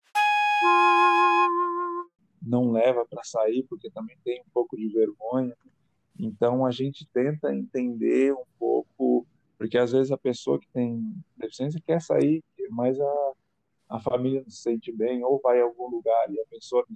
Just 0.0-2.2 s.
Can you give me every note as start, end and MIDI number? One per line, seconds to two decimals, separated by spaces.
0.15 1.45 80
0.62 2.00 65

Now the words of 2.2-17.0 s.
não leva para sair porque também tem um pouco de vergonha. Então a gente tenta entender um pouco, porque às vezes a pessoa que tem deficiência quer sair, mas a, a família não se sente bem, ou vai a algum lugar e a pessoa não